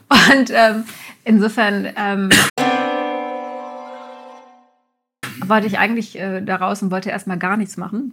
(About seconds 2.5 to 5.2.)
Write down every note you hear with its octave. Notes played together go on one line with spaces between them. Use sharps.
B3 C4 D4